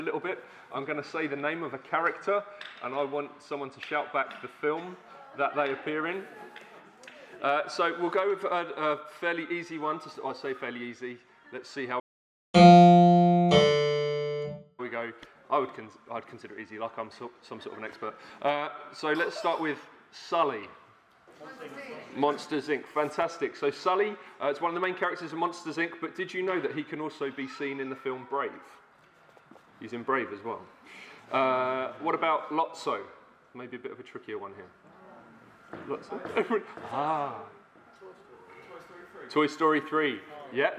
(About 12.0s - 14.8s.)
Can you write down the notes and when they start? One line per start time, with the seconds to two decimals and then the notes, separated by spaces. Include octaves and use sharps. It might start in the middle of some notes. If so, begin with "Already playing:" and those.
12.55 F3
13.51 D3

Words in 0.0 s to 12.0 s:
little bit. I'm going to say the name of a character, and I want someone to shout back the film that they appear in. Uh, so, we'll go with a, a fairly easy one. To, I say fairly easy. Let's see how